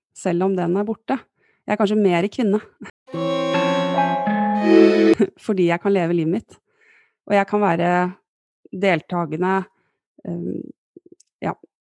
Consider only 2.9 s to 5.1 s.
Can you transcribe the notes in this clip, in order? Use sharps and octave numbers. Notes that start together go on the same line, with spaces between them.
E3 C4 C#5
F3 C#4 A5
C5 E5 G#5
G#3 A3
E4 F#4 A4 D#5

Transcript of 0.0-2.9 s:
selv om den er borte. Jeg er kanskje mer kvinne